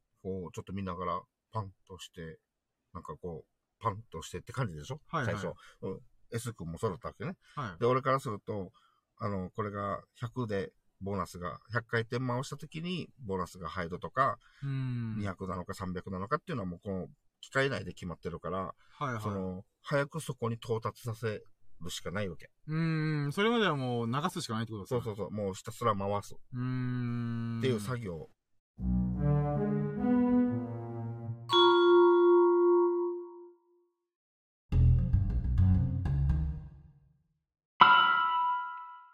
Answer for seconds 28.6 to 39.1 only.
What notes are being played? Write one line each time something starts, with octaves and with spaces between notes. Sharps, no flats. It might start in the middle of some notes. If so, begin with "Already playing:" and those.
B1
D3
G#3
B3
A#2
F4 A#5 B5 C#6
E1
F3
G2
A#1
B1
F#2
C3
C#2
D#3
B5 E6 F6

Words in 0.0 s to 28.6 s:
こう、ちょっと見ながら、パンとして、なんかこう、パンとしてって感じでしょ？はいはい最初。うん。S 君もそうだったわけね。はい。で、俺からすると、あの、これが100で、ボーナスが、100回転回した時に、ボーナスが入るとか、うーん。200なのか300なのかっていうのはもうこの、機械内で決まってるから、はいはい。その、早くそこに到達させるしかないわけ。うーん。それまではもう流すしかないってことですね。そうそうそう、もうひたすら回すっう。ん。ていう作業。